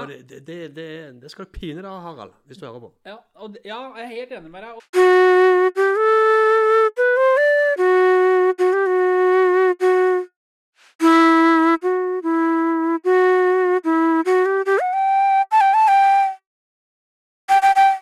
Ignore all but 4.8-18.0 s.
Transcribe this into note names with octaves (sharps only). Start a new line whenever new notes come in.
F#4
G4
A4
B4
C5
D5
F#4
F#4
G4
F#4
F#4
E4
F#4
E4
F#4
E4
F#4
G4
G4
F#5
G5
A5
G5
A5
G5
G5
G5
G5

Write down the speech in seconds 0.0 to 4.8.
Og det, det, det, det skal du pine deg, av, Harald, hvis du hører på. Ja, og, ja, jeg er helt enig med deg.